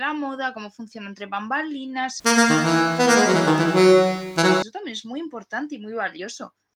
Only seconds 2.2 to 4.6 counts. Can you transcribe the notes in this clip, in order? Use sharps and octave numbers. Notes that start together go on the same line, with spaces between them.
A#3
A#3
D#3
E3
B3
A#3
G#3
F#3
E3
D#3
E3
F#3
E3
F#3